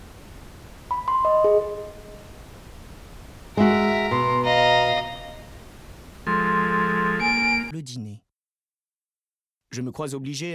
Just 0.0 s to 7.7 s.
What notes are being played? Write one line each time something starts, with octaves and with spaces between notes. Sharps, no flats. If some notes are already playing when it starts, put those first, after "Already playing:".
B5
C6
D#5
G#4
G#3 F#4 A#4 E5
B2 C6
D#5 F5 A#5
F3 G#3 A4 C6
A#3 G#5 D7